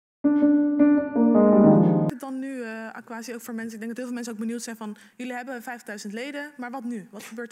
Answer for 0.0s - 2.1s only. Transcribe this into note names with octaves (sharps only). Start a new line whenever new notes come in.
D4
D4
D4
D4
A#3
G#3
G3
D#3
F3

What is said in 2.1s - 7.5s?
het dan nu, Aquasi, ook voor mensen? Ik denk dat heel veel mensen ook benieuwd zijn van... jullie hebben 5000 leden, maar wat nu? Wat gebeurt